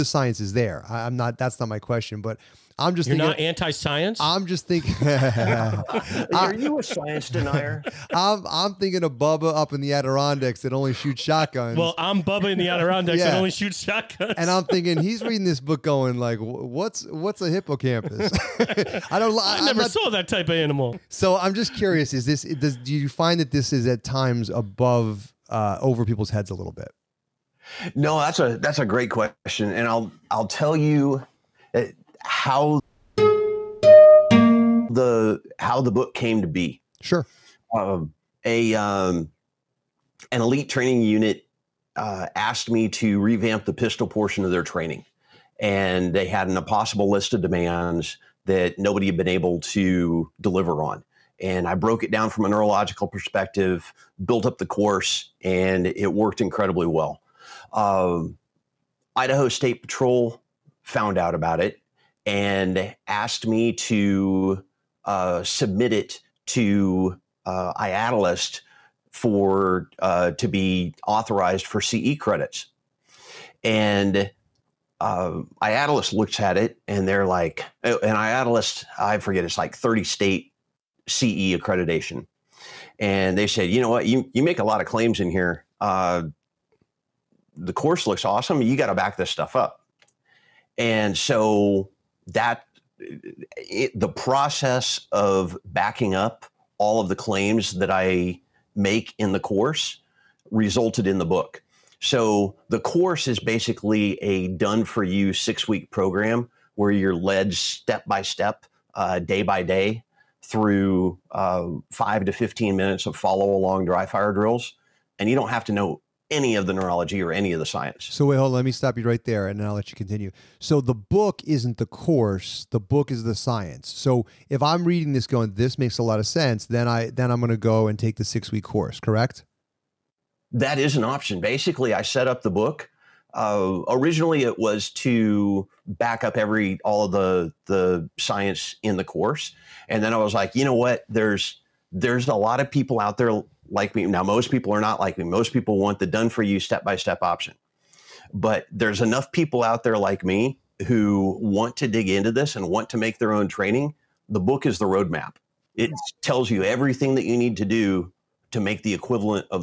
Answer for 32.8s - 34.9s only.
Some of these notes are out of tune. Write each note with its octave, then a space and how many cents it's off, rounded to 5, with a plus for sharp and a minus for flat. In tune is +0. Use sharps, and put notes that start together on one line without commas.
G#4 +35
D#5 -20
A#3 -10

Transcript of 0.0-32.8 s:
science is there I, i'm not that's not my question but I'm just You're thinking, not anti-science. I'm just thinking. Are you a science denier? I'm I'm thinking of Bubba up in the Adirondacks that only shoots shotguns. Well, I'm Bubba in the Adirondacks yeah. that only shoots shotguns. And I'm thinking he's reading this book, going like, "What's what's a hippocampus?" I don't. I, I never not, saw that type of animal. So I'm just curious: Is this does do you find that this is at times above uh, over people's heads a little bit? No, that's a that's a great question, and I'll I'll tell you how